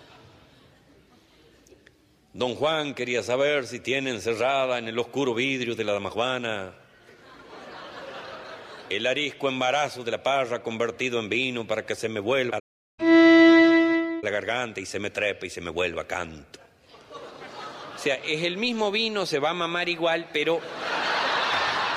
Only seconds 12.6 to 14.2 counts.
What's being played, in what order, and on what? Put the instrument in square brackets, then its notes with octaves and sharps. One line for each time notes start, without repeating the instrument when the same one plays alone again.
[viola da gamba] E4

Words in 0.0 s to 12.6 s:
Don Juan quería saber si tiene encerrada en el oscuro vidrio de la dama Juana el arisco embarazo de la parra convertido en vino para que se me vuelva a